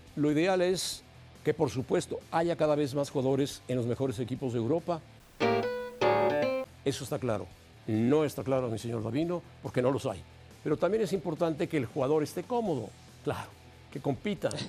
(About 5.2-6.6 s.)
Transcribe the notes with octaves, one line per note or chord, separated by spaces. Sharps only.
A2 A#3 G4 A#4 E5
B4
D2 A2 F#3 G3 G#4
D3
C4